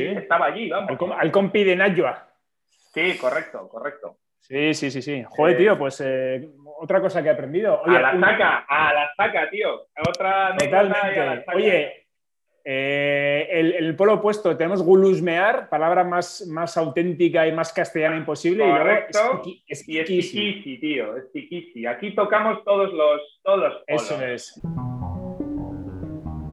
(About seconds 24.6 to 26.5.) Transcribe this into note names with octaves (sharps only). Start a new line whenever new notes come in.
E3
B2
F2
F#3
D4
F1
F#2
F#2
D#3
D#2
D2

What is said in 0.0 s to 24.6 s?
Estaba allí, vamos. Al, compi de Najwa. Sí, correcto, correcto. Sí, sí, sí, sí. Joder, tío, pues eh, otra cosa que he aprendido. a la saca, a la saca, tío. Otra Totalmente. Oye, eh, el, polo opuesto, tenemos gulusmear, palabra más, más auténtica y más castellana imposible. Correcto. Y, es tío, es Aquí tocamos todos los, todos Eso es.